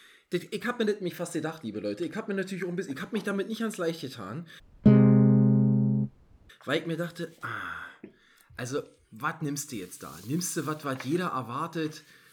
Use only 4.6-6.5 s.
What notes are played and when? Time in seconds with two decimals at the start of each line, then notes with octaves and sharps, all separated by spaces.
4.86 C3 G#3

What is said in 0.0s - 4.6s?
Ich habe mir das mich fast gedacht, liebe Leute. Ich habe mir natürlich auch ein bisschen, ich habe mich damit nicht ans Leicht getan,